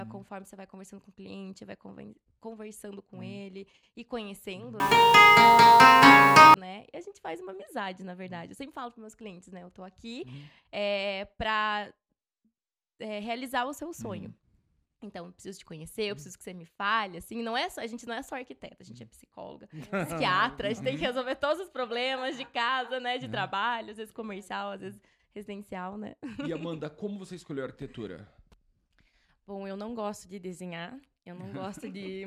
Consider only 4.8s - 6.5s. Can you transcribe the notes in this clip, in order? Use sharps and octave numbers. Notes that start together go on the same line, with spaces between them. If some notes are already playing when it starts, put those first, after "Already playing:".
Already playing: C#3 G3
A#4
G#4
A#3
A#3
C4
C#3 G3 C#4
D#4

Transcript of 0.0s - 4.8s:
Uhum. conforme você vai conversando com o cliente, vai conversando com Uhum. ele e conhecendo,